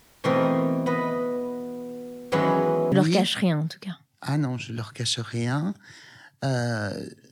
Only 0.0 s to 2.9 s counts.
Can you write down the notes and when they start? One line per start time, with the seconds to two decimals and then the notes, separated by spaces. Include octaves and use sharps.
0.24 B2 E3 A3 C4 D#4 A#4
0.86 B3 B4 D#5
2.32 D#3 E3 F#3 G#3 B3 C#4